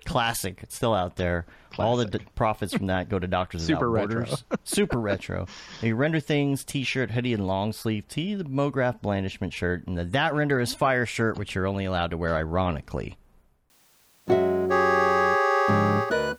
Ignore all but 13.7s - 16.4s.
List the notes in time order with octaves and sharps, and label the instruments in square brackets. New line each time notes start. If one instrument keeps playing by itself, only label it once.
[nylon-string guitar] F#2 F#4 E5 [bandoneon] G#3
[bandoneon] G4 G#4 C#5
[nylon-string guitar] G#2 D3 F3
[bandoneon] D2 B4 F#6 [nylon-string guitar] A#4 D5 D#5